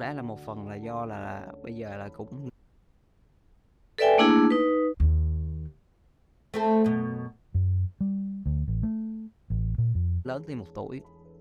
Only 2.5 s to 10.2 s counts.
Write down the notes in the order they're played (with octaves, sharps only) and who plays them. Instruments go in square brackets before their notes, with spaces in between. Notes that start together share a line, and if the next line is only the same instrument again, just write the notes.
[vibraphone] A4 B4 D5 E5 G5 G#5
A3 A#3 D4 E4 G#4
D#4 B4
[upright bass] D#2
[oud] A3 C4 A4
F#2 B2
[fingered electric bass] F#2
G3
D2
A1
A3
A1
A#2
F2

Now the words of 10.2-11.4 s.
lớn thêm một tuổi.